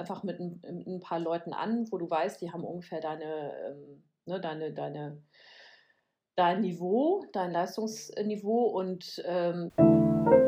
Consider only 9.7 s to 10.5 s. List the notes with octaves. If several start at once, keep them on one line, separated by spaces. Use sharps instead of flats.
E2 D3 A3 E4 E5
A#4
C4 C5